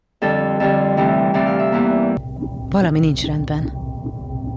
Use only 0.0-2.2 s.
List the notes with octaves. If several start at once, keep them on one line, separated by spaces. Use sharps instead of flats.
F2 D3 G3 A4
F2 D3 G3 A4
D2 C3 E3 G3
D2 C3 E3 G3 D5
F5
E5
E2 E3 A#3